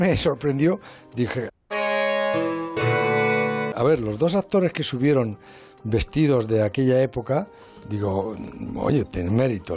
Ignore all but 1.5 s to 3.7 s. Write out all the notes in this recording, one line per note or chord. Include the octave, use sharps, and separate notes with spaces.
G#3 C#5
E3
A#2 D3 A3 F#4 B4